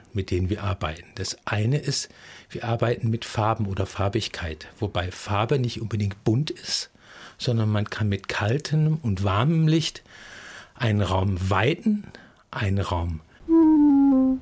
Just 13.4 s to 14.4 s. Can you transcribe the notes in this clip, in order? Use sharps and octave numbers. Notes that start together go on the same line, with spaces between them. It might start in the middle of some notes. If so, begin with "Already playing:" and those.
E4
D#4
D4
C#4
C4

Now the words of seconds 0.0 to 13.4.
mit denen wir arbeiten. Das eine ist, wir arbeiten mit Farben oder Farbigkeit, wobei Farbe nicht unbedingt bunt ist, sondern man kann mit kaltem und warmem Licht einen Raum weiten, einen Raum